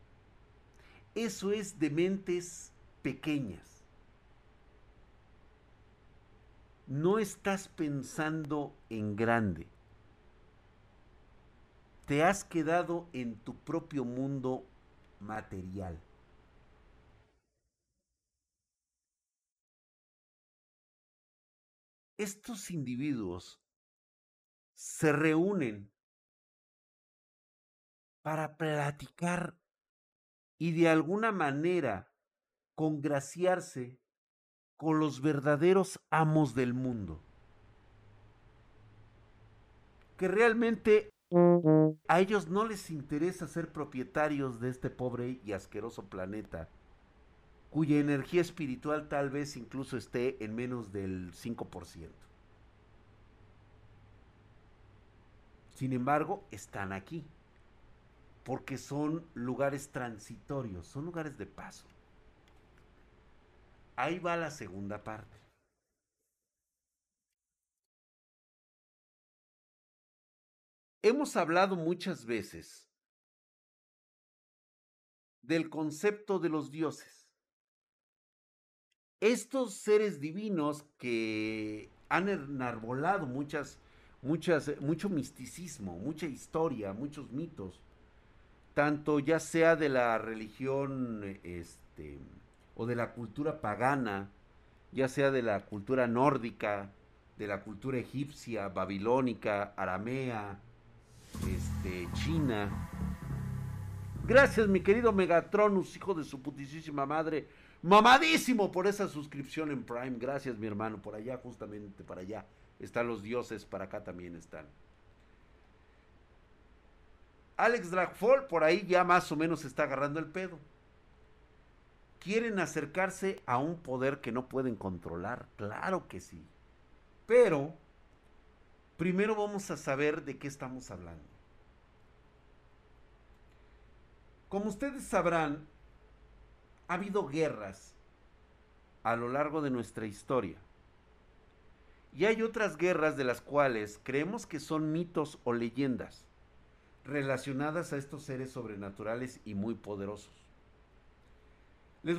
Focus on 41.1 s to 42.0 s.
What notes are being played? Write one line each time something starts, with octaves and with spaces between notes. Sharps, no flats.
F3
D#3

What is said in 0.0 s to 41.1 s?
Eso es de mentes pequeñas. No estás pensando en grande. Te has quedado en tu propio mundo material. Estos individuos se reúnen para platicar y de alguna manera congraciarse con los verdaderos amos del mundo. Que realmente